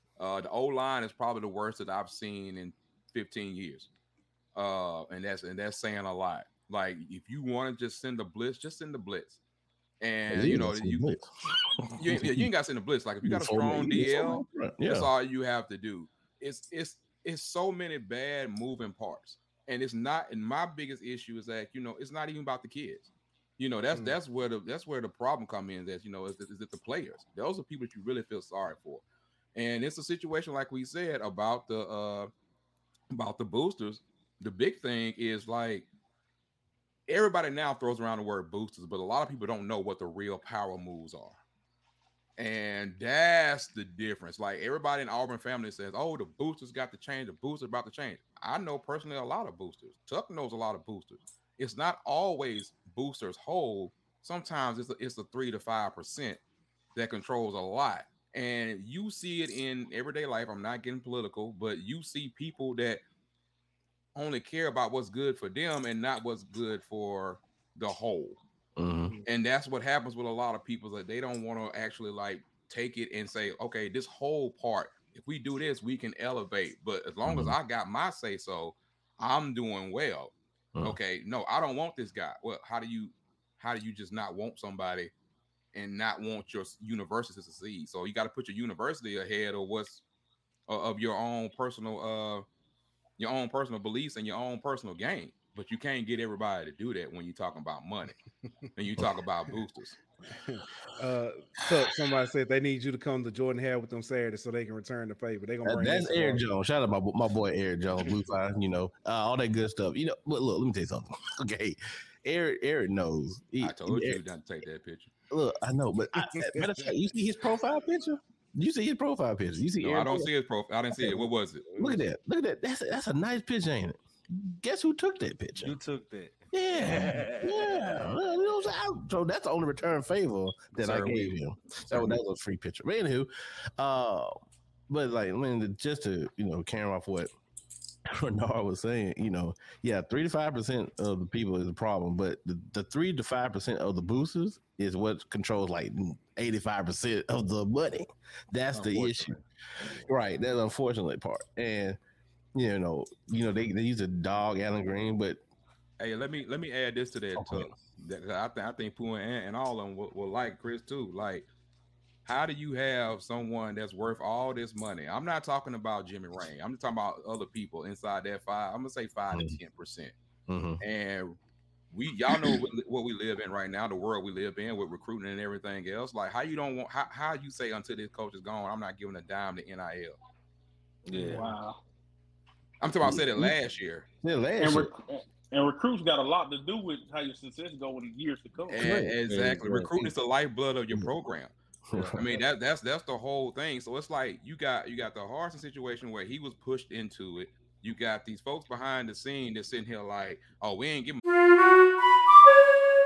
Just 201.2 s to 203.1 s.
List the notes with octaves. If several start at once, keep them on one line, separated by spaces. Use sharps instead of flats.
F4
F#4
B5
D6
C#5
C#5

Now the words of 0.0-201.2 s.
uh the O line is probably the worst that I've seen in 15 years uh and that's and that's saying a lot like if you want to just send the blitz just send the blitz and you know you you ain't, yeah, you ain't got to send the blitz like if you got a strong DL that's all you have to do. It's it's it's so many bad moving parts, and it's not. And my biggest issue is that you know it's not even about the kids. You know that's Mm. that's where the that's where the problem come in. That you know is, is it the players? Those are people that you really feel sorry for, and it's a situation like we said about the uh about the boosters. The big thing is like everybody now throws around the word boosters, but a lot of people don't know what the real power moves are. And that's the difference. Like everybody in Auburn family says, "Oh, the boosters got to change. The boosters about to change." I know personally a lot of boosters. Tuck knows a lot of boosters. It's not always boosters hold. Sometimes it's a, it's a three to five percent that controls a lot, and you see it in everyday life. I'm not getting political, but you see people that only care about what's good for them and not what's good for the whole Mhm. and that's what happens with a lot of people that they don't want to actually like take it and say okay this whole part if we do this we can elevate but as long as Mhm. i got my say so i'm doing well Mhm. okay no i don't want this guy well how do you how do you just not want somebody and not want your university to succeed so you got to put your university ahead of what's uh, of your own personal uh your own personal beliefs and your own personal gain but you can't get everybody to do that when you're talking about money and you talk about boosters. Uh, so somebody said they need you to come to Jordan Hare with them Saturday so they can return the favor. They're gonna That- bring that's this Eric. Jones. Shout out my my boy Eric Jones, Blue Fire. You know, uh, all that good stuff. You know, but look, let me tell you something. Okay, Eric Eric knows. He- I told you Eric- not to take that picture. Look, I know, but I, matter of fact, you see his profile picture. You see his profile picture. You see. No, I don't Jones? see his profile. I didn't see it. What was it? Look at that. Look at that. That's a, that's a nice picture, ain't it? Guess who took that picture? You took that. Yeah, yeah. You know what I'm saying? So that's the only return favor that I gave we- him. So that was a free picture. But anywho, uh, but like, I mean, just to you know, carry off what Renard was saying, you know, yeah, three to five percent of the people is a problem, but the, the three to five percent of the boosters is what controls like eighty five percent of the money. That's the issue, right? That's unfortunate part, and you know, you know, they, they use a dog Allen Greene, but Hey, let me let me add this to that. Okay. That- I think I think Pooh and, and all of them will, will like Chris too. Like, how do you have someone that's worth all this money? I'm not talking about Jimmy Rane. I'm talking about other people inside that five. I'm gonna say five to mm-hmm. ten percent. mhm. And we y'all know what, what we live in right now, the world we live in with recruiting and everything else. Like how you don't want how, how you say until this coach is gone, I'm not giving a dime to NIL. Yeah. Wow. I'm talking about I said it mm-hmm. last year. yeah, last And, year. rec- and recruits got a lot to do with how your success go in the years to come. And exactly. Exactly. Recruiting is the lifeblood of your mm-hmm. program. I mean that that's that's the whole thing. So it's like you got you got the Harsin situation where he was pushed into it. You got these folks behind the scene that's sitting here like, oh, we ain't giving